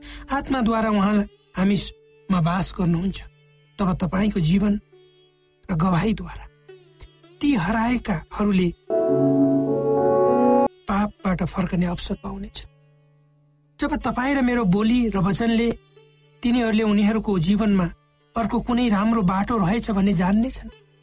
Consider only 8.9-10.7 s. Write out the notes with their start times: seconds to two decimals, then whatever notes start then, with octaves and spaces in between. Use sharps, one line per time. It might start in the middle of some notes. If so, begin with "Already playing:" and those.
Already playing: A3 E4 F#4
9.08 C#3
9.38 C#3
9.67 A3 C#4
9.97 F#4
10.26 B3